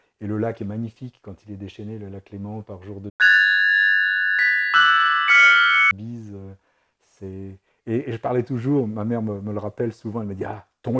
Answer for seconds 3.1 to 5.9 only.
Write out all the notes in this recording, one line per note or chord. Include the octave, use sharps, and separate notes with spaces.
F#6 G#6 A6 F7
B6
D6 E6 F#6 G6 F#7
F6 B6 C#7